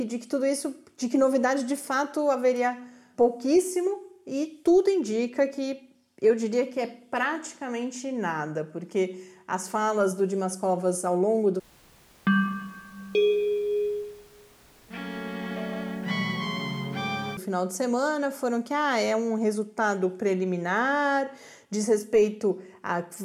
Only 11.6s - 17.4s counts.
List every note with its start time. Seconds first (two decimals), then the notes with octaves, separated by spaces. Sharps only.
12.27 G3
13.15 G#4
14.91 F#3 A3 A#3 C#4
15.56 D5 E5
16.05 B2 E3 G3 B5 C#6
16.40 C#3 C6
16.93 G#2 G5 D6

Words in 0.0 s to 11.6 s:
de que tudo isso, de que novidade de fato haveria pouquíssimo, e tudo indica que eu diria que é praticamente nada, porque as falas do Dimas Covas ao longo do